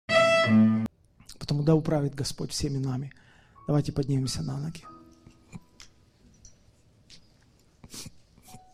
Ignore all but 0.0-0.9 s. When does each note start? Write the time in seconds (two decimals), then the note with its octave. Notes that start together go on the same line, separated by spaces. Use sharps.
0.10 E5
0.49 A2